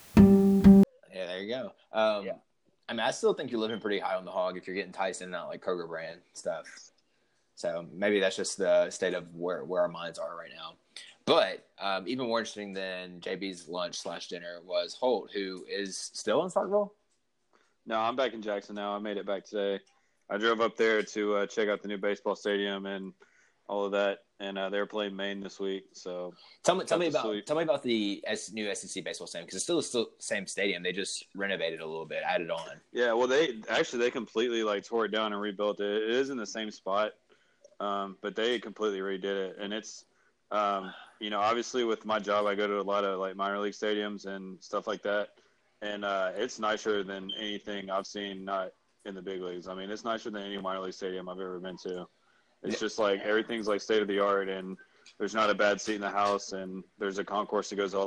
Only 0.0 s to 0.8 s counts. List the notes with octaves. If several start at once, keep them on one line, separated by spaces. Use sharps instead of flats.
G3
G3